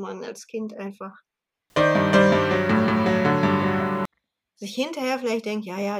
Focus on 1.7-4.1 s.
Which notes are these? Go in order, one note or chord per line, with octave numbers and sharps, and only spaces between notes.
D#3 C5 D5
G2
G3 C5 D5
G2
F#3
A2
A2
F#3
D3
G2
F#3
G2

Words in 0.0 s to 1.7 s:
man als Kind einfach